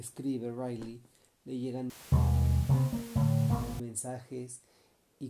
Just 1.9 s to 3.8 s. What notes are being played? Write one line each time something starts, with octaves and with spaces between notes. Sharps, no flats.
D#2 B2 G3 G#3
C3 A3 B3
A#3
A2 D3
G#1 A#2 A#3 B3